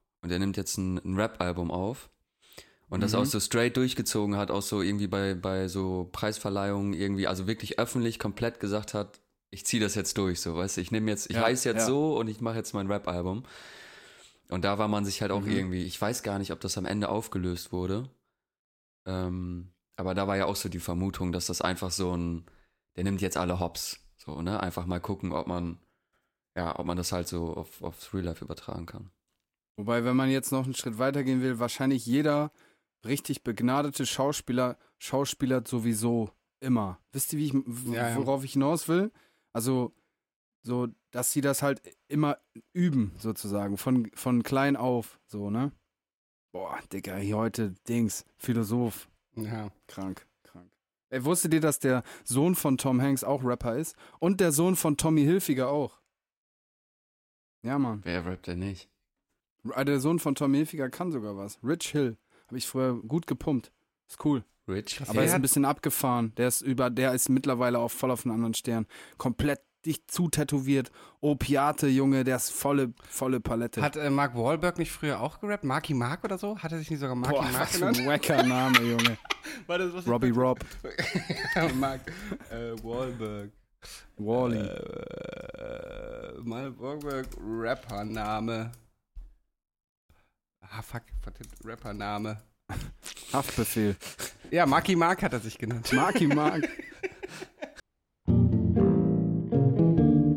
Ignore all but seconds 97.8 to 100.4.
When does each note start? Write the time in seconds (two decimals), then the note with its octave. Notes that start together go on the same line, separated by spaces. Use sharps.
98.28 F2 A#2 G3
98.52 F2 A2
98.76 A1 F3 G3 A#3
99.52 A#2 C#3 A#3
99.76 E3 G#3
99.97 D#2 D3 A#3